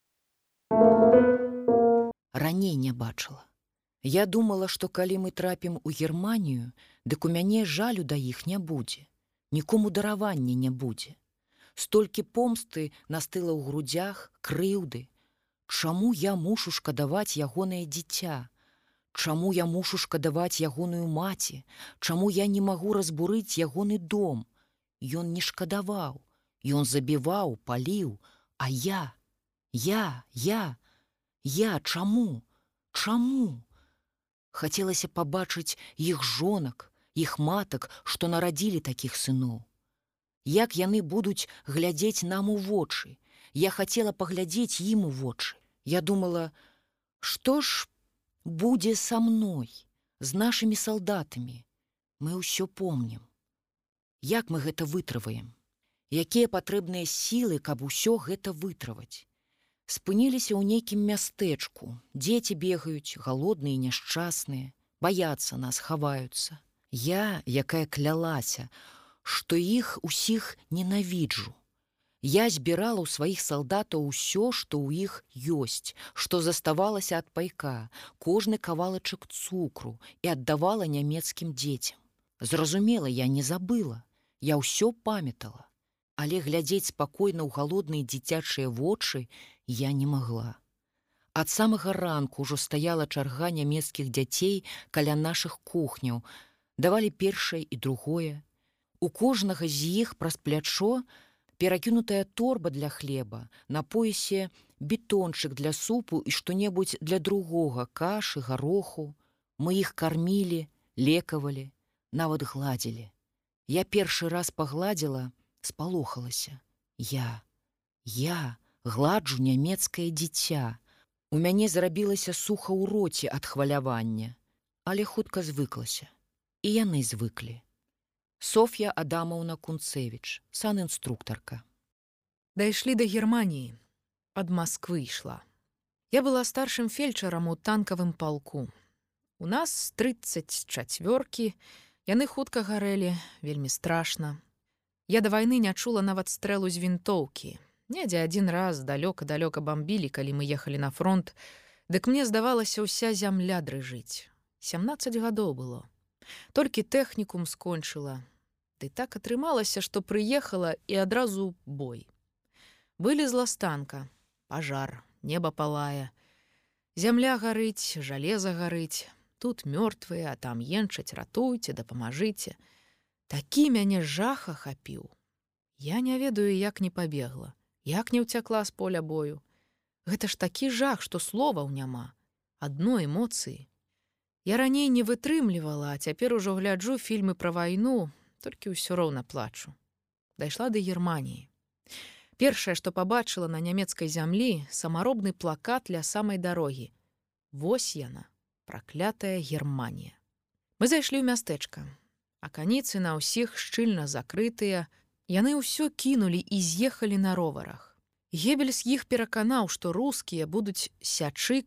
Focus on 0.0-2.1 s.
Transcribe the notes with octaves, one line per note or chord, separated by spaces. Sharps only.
A3
A#3
A3
A#3
B3
A#3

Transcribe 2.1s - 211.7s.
раней не бачыла. Я думала, што калі мы трапім у Германію, дык у мяне жалю да іх не будзе. Нікому даравання не будзе. Столькі помсты настыла ў грудзях, крыўды. Чаму я мушу шкадаваць ягонае дзіця? Чаму я мушу шкадаваць ягоную маці, Чаму я не магу разбурыць ягоны дом? Ён не шкадаваў, Ён забіваў, паліў, а я, я, я, я чаму, Чаму? Хацелася пабачыць іх жонак, іх матак, што нарадзілі такіх сыноў. Як яны будуць глядзець нам у вочы, Я хацела паглядзець ім у вочы. Я думала, што ж будзе са мной з нашими салдатамі мы ўсё помнім. Як мы гэта вытрываем? Якія патрэбныя сілы, каб усё гэта вытрываць? Спыніліся ў нейкім мястэчку. Дзеці бегаюць, галодныя, няшчасныя, баяцца нас хаваюцца. Я, якая клялася, што іх усіх ненавіджу. Я збірала ў сваіх салдатаў усё, што ў іх ёсць, што заставалася ад пайка, кожны кавалачак цукру і аддавала нямецкім дзецям. Зразумела, я не забыла, я ўсё памятала, але глядзець спакойна ў галодныя дзіцячыя вочы я не магла. Ад самага ранку ўжо стаяла чарга нямецкіх дзяцей каля нашых кухняў, давалі першае і другое. У кожнага з іх праз плячо перакінутая торба для хлеба, на поясе бетончык для супу і што-небудзь для другога кашы, гароху. Мы іх кармілі, лекавалі, нават гладзілі. Я першы раз пагладзіла, спалохалася. Я, я гладжу нямецкае дзіця. У мяне зрабілася суха ў роце ад хвалявання, але хутка звыклася. І яны звыклі. Софья Адамаўна Кунцевіч, сан-інструктарка. Дайшлі да Геррманіі. Ад Масквы ішла. Я была старшым фельчарам у танкавым палку. У нас 34кі, Яны хутка гарэлі, вельмі страшна. Я да вайны не чула нават стрэлу з вінтоўкі. Недзе адзін раз далёка-далёка бамбілі, калі мы ехалі на фронт, Дык мне здавалася ўся зямля дрыжыць. 17 гадоў было. Толькі тэхнікум скончыла. Ды так атрымалася, што прыехала і адразу бой. Былі зластанка, пажар, неба палае. Зямля гарыць, жалеза гарыць, тут мёртвыя, а там енчаць, ратуйце, дапамажыце. Такі мяне жаха хапіў. Я не ведаю, як не пабегла, як не ўцякла з поля бою. Гэта ж такі жах, што словаў няма, адно эмоцыі. Я раней не вытрымлівала, а цяпер ужо гляджу фільмы пра вайну, толькі ўсё роўна плачу. Дайшла да Геррманіі. Першае, што пабачыла на нямецкай зямлі самаробны плакат ля самай дарогі. Вось яна праклятая Германія. Мы зайшлі ў мястэчка. Аканіцы на ўсіх шчыльна закрытыя, яны ўсё кінулі і з'ехалі на роварах. Гебель з іх пераканаў, што рускія будуць сячы